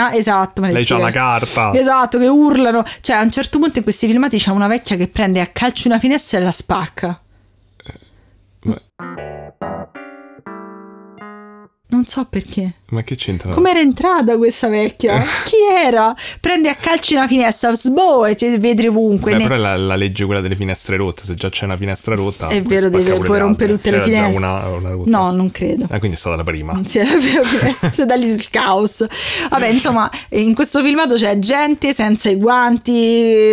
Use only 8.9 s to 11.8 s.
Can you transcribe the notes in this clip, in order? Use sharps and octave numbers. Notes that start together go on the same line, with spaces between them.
F3 B3 C4
D2 F#4 G4 B4 C#5
E2 G2 F#3 G#3 E4 A#5
C#4 D4 G4 F5
G3 A3 E4
G#3 F5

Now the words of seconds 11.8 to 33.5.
Non so perché. Ma che c'entra? Come era entrata questa vecchia? Chi era? Prende a calci una finestra, sboh, e ti vedi ovunque. Beh, ne... però è la, la, legge quella delle finestre rotte. Se già c'è una finestra rotta, è vero, deve, puoi rompere tutte le finestre. Una, una no, non credo. Ah, quindi è stata la prima. Non si era la finestra, da lì il caos. Vabbè, insomma, in questo filmato c'è gente senza i guanti.